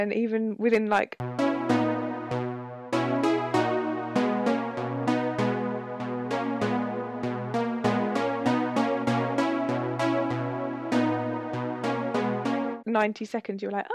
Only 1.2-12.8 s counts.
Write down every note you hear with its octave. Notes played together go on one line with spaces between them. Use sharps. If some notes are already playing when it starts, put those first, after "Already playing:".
Already playing: B2
C#4 E4
A#2 B3 D#4
B2
B2 C#4 E4
E4 G#4
A#2 D#4 F#4
B2 G#3 B3
A#3 C#4
B2
B3 D#4
B2 G#3 B3
B2
A#3 C#4
A#2 G#3 B3
B2
A#3
A#2 G#3 B3
A#3 C#4
B2 B3 D#4
A#3 C#4
B2 A#3 C#4
C#4 E4
B2
C#4 E4
B2
A#2 B3 D#4
B2
A#3 C#4
B2 G#3 B3
A#3 C#4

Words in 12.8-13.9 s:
90 seconds you were like,